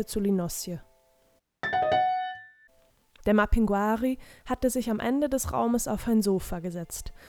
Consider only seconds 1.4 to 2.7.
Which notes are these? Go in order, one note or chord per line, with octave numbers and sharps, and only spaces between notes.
A6
F#5
D#5
F#5